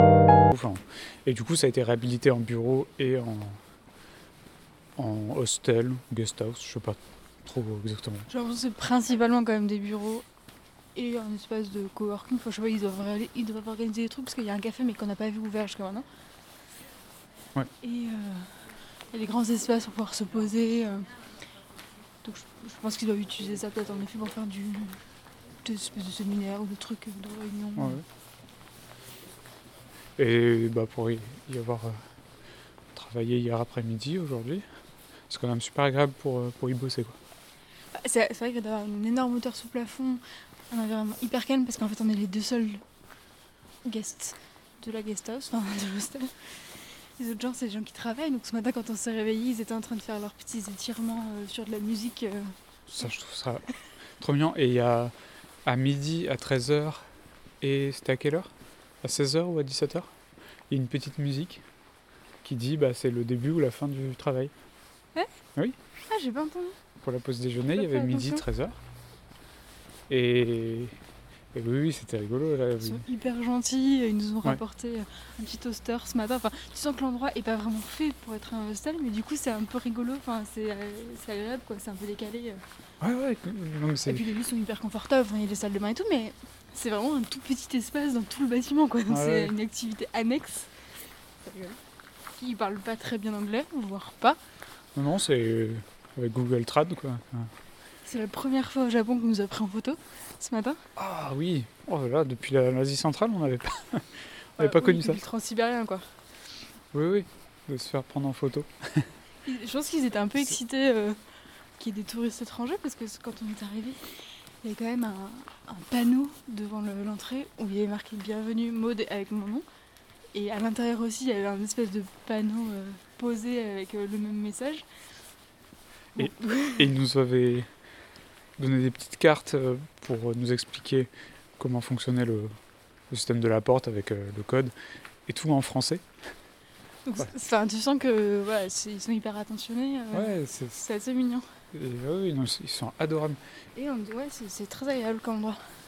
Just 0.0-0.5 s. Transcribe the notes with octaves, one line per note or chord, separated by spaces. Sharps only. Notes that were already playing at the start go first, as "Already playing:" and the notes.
Already playing: G2 D#3 F5
G#5